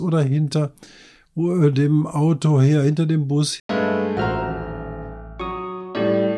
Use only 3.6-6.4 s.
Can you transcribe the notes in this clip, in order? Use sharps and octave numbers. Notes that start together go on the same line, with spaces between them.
G2 G#3 A3 B4 E5 F5
A1 F#4 C5 E5 A#5 F6
D#1
F#3 C#6 D#6
A2 G3 G4 D5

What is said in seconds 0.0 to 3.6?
oder hinter dem Auto her, hinter dem Bus